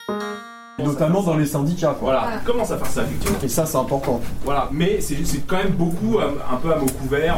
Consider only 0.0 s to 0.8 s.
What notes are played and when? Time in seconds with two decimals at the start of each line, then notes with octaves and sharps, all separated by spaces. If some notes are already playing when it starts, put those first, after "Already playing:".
Already playing: A#4
0.09 G#3
0.20 A#3